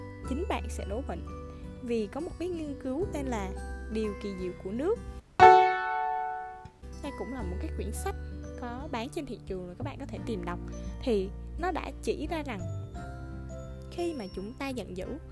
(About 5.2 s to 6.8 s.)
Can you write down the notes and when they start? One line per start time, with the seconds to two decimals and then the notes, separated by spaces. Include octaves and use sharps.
5.40 F#4 A4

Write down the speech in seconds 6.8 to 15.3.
đây cũng là một cái quyển sách có bán trên thị trường rồi các bạn có thể tìm đọc. Thì nó đã chỉ ra rằng khi mà chúng ta giận dữ